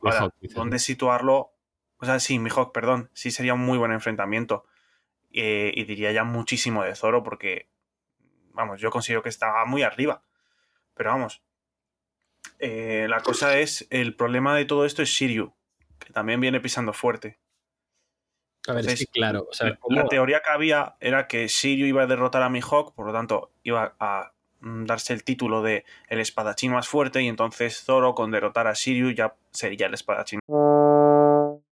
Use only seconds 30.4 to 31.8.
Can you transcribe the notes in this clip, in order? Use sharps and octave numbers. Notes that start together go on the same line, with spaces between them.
D3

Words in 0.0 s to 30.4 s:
Ahora, Mihawk, ¿dónde situarlo? O sea, sí, Mihawk, perdón. Sí sería un muy buen enfrentamiento. Eh, y diría ya muchísimo de Zoro porque, vamos, yo considero que está muy arriba. Pero vamos, eh, la cosa es, el problema de todo esto es Shiryu, que también viene pisando fuerte. A ver, Entonces, que claro, o sea, La ¿cómo- teoría que había era que Shiryu iba a derrotar a Mihawk, por lo tanto iba a mm, darse el título de el espadachín más fuerte y entonces Zoro con derrotar a Shiryu ya sería el espadachín